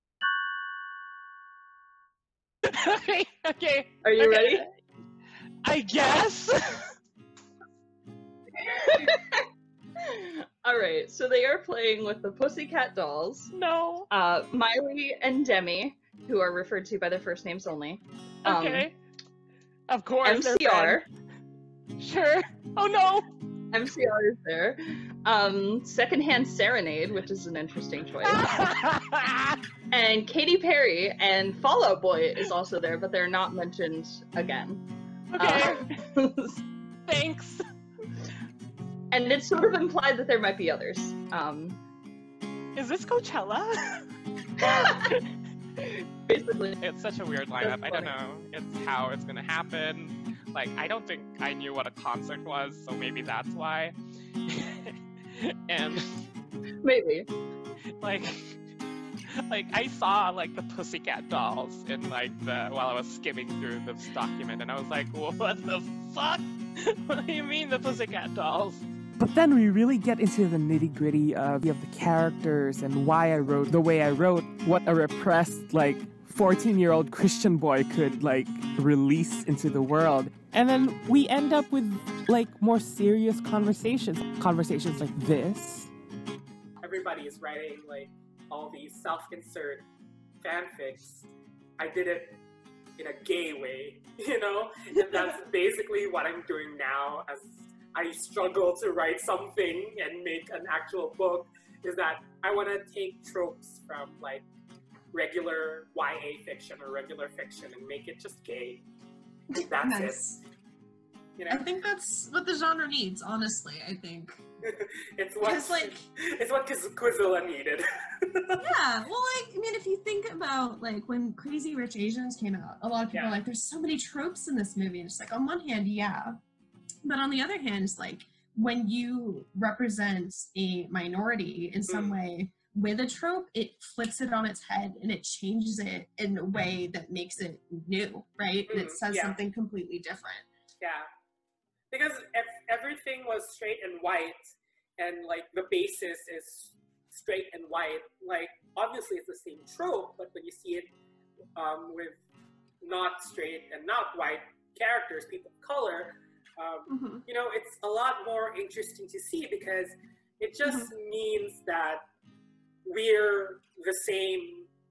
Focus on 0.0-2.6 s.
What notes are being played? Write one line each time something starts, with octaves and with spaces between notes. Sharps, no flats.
C#6 F#6 G6 A6 F#7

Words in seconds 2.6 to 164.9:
okay, okay. Are you Okay. ready? I guess. All right, so they are playing with the Pussycat Dolls, no. uh, Miley and Demi, who are referred to by their first names only. Um, Okay. of course. MCR. Sure. Oh no. MCR is there. Um, Secondhand Serenade, which is an interesting choice. and Katy Perry and Fall Out Boy is also there, but they're not mentioned again. okay. Uh, Thanks. And it's sort of implied that there might be others. Um, Is this Coachella? basically, It's such a weird lineup. I don't know. It's how it's gonna happen. Like, I don't think I knew what a concert was, so maybe that's why. and maybe. like, like I saw like the Pussycat Dolls in like the while I was skimming through this document, and I was like, what the fuck? what do you mean the Pussycat Dolls? But then we really get into the nitty gritty of, of the characters and why I wrote the way I wrote, what a repressed, like, 14 year old Christian boy could, like, release into the world. And then we end up with, like, more serious conversations. Conversations like this. Everybody is writing like all these self-insert fanfics. I did it in a gay way, you know, and that's basically what I'm doing now as I struggle to write something and make an actual book. Is that I want to take tropes from like regular YA fiction or regular fiction and make it just gay. That's Nice. it. You I think that's what the genre needs, honestly, I think. it's what like, it's what Quiz- Quizilla needed. yeah, well, like, I mean, if you think about, like, when Crazy Rich Asians came out, a lot of people Yeah. are like, there's so many tropes in this movie. And it's like, on one hand, yeah. But on the other hand, it's like when you represent a minority in some Mm. way with a trope, it flips it on its head and it changes it in a way that makes it new, right? And it Mm, says yeah. something completely different. Yeah. Because if everything was straight and white, and like the basis is straight and white, like obviously it's the same trope, but when you see it um, with not straight and not white characters, people of color, um, Mhm. you know, it's a lot more interesting to see because it just means that we're the same